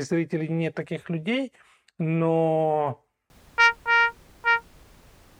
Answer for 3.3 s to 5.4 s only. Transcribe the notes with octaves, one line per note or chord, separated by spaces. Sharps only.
A#4
A#4
A#4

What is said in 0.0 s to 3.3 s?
зрителей нет таких людей, но